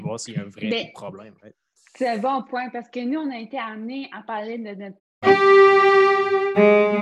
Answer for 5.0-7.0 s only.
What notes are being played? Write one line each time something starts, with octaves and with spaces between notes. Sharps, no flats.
G4
G#3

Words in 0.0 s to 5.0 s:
voir s'il y a un vrai ben, problème. Ouais. C'est un bon point, parce que nous, on a été amenés à parler de notre